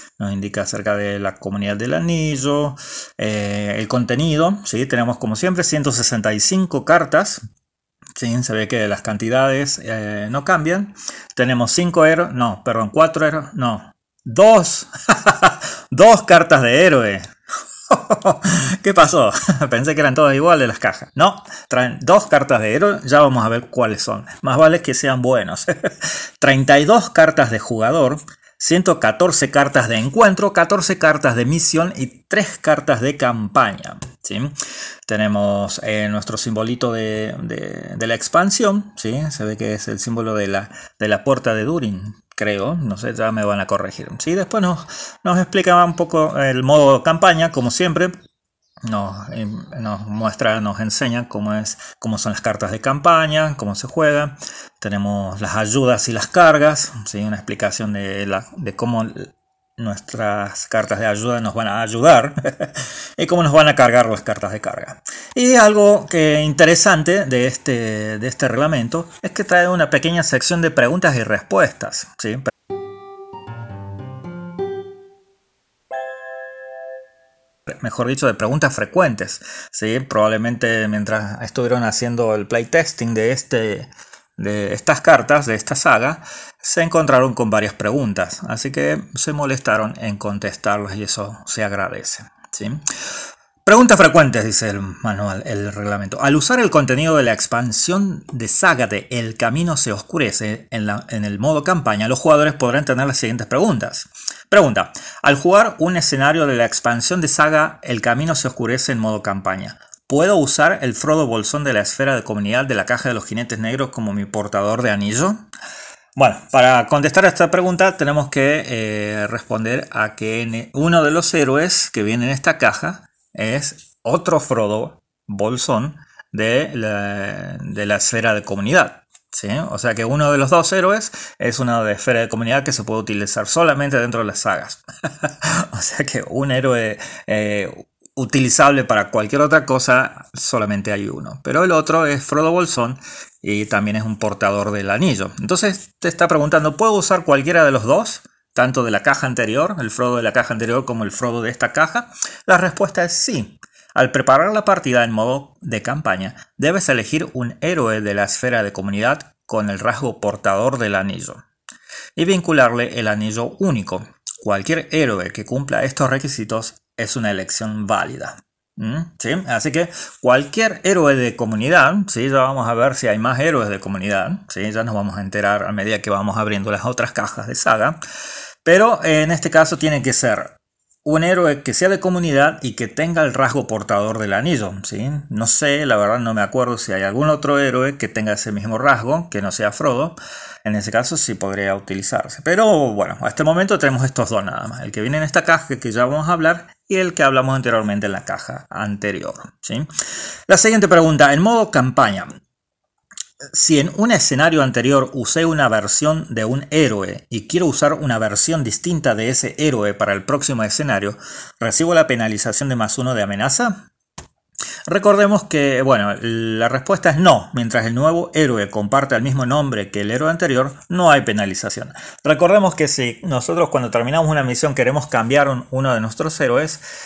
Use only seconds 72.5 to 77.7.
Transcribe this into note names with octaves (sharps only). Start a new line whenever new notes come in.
G4
A#5
A#2
G2
C3
F3
G4
C5 E5 G5 G#6 A6